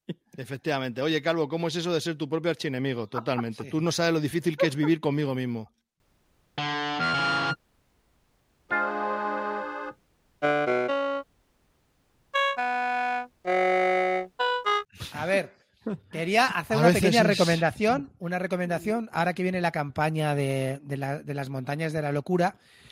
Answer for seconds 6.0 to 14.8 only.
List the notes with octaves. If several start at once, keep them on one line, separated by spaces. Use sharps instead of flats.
D3
E2 F6
C#3 E3
G#3 D4 F4 G#4 C5
D3
B2
C#4
C#5
B3
F#3
B4
G#4